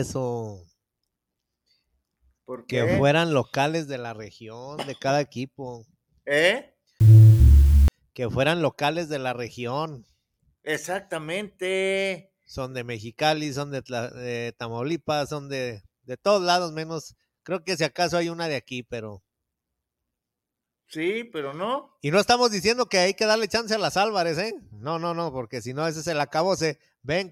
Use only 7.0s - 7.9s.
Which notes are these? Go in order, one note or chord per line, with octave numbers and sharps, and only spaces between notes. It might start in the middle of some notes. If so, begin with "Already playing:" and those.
A2
C#2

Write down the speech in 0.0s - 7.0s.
eso. Que fueran locales de la región, de cada equipo. ¿Eh?